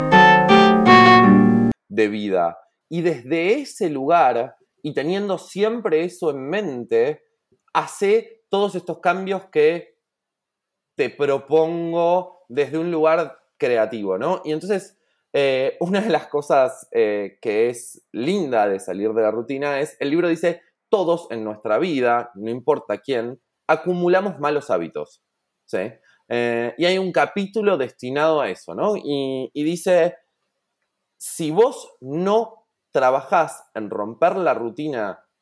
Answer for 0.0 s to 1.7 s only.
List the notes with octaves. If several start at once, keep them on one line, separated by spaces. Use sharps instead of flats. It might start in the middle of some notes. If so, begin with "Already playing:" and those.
Already playing: D#3 C4 D#4
F#3 A4
A3 D#4 G4
A#2 F#4
G3 D4